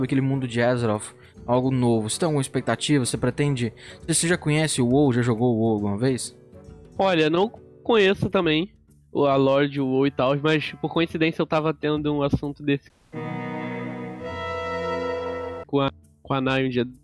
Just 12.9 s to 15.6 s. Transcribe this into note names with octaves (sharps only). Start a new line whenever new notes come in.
B2 D#3 F#3 A#4
F2 A#4 B4 E5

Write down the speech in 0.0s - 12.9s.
Aquele mundo de Azeroth, algo novo. Você tem alguma expectativa? Você pretende... Você já conhece o WoW? Já jogou o WoW alguma vez? Olha, não conheço também a Lorde, o WoW e tal, mas por coincidência eu tava tendo um assunto desse